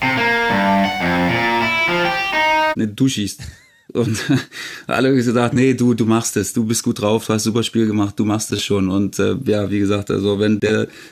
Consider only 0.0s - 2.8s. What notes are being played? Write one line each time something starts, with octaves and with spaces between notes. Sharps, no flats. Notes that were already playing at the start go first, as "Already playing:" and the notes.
C3
A#3
G2
F#5
F2
A#2
E4
F3
G4
D#4